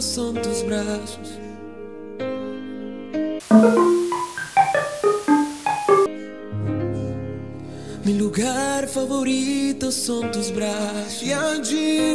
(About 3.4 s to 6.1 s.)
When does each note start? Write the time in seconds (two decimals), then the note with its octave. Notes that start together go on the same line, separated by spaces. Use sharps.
3.51 A3
3.63 A#4
3.77 F4
4.12 B5
4.38 G6
4.57 G5
4.75 D5
5.04 G#4
5.28 D4
5.66 G#5
5.89 G4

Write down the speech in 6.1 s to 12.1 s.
Mi lugar favorito son tus brazos. Y allí